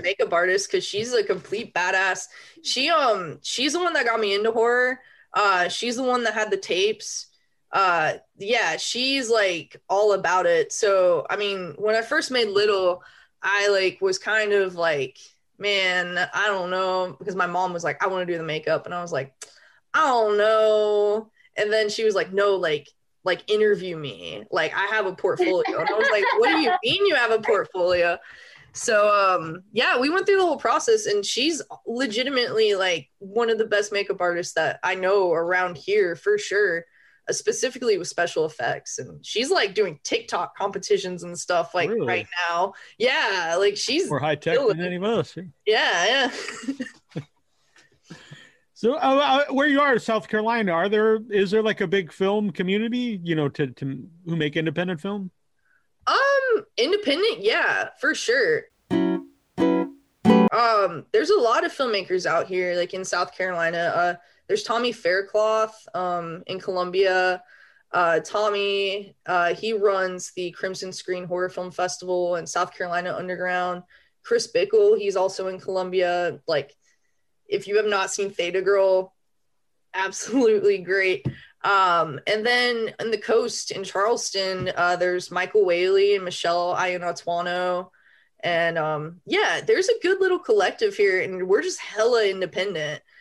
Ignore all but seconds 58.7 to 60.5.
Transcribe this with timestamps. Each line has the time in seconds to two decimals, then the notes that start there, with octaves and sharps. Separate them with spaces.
58.91 F#3 C#4 E4
59.58 F#3 C#4 E4 B4
60.25 F#3 A3 C#4 G4 B4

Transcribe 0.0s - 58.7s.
makeup artist because she's a complete badass. She um she's the one that got me into horror. Uh, she's the one that had the tapes. Uh, yeah, she's like all about it. So I mean, when I first made Little, I like was kind of like, man, I don't know, because my mom was like, I want to do the makeup, and I was like, I don't know. And then she was like, no, like like interview me. Like I have a portfolio. And I was like, what do you mean you have a portfolio? So um yeah, we went through the whole process and she's legitimately like one of the best makeup artists that I know around here for sure. uh, Specifically with special effects, and she's like doing TikTok competitions and stuff like Really? right now. Yeah, like she's More high tech than any of us. yeah, yeah. So, uh, uh, where you are, South Carolina, are there is there like a big film community, you know, to, to who make independent film? Um, independent, yeah, for sure.